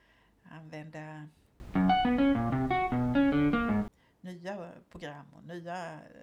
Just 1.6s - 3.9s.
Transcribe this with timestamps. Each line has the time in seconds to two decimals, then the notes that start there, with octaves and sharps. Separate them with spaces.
1.75 F#2
1.89 F#5
2.05 B3
2.18 C#4
2.35 A#2
2.52 C3
2.71 F#4
2.92 B2
3.15 C#4
3.32 D3
3.53 A#3
3.68 G#2